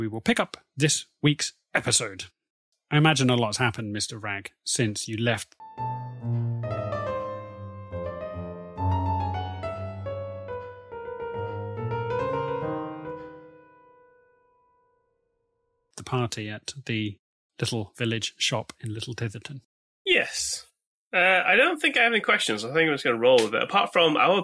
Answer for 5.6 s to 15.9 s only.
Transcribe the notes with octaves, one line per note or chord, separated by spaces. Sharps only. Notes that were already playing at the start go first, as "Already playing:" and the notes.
Already playing: A5
B2 A5
A#2
G#2 D#5
E5
D#5
D5
G#2 C5
G2
F2 C5
D5
D#5
F2
F#2 A5
A#5
A5
G#5
F#5
G2 E5
C#5
B4
A#4
B4
A#4
G#2 A#4
A#2 A4
A#4
B4
C#3 C5
A#4
B4
D#3 C5
B4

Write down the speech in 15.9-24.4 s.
the party at the little village shop in Little Titherton. Yes. Uh, I don't think I have any questions. I think I'm just going to roll with it. Apart from our